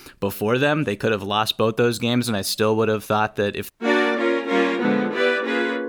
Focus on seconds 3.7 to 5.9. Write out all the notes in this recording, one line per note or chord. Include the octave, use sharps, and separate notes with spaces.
A#3 D4 F#4 A#4 D5
C#4 F4 A#4
G3 A#3 C#4 F4 A#4
D3 F3 G#3 B3
B3 E4 G4 B4 D5
A#3 C#4 F4 G#4 B4